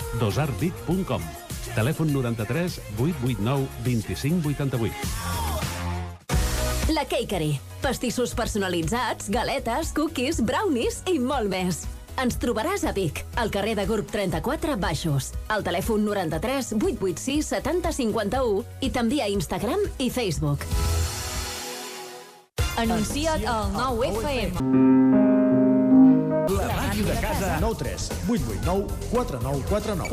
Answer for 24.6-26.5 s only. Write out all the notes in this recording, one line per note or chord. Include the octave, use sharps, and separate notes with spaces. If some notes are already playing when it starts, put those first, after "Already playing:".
Already playing: C3
C3
G#3
C3
D#3 C4
D#4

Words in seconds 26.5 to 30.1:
La màquina de casa. 9 3 8 8 9 4 9 4 9.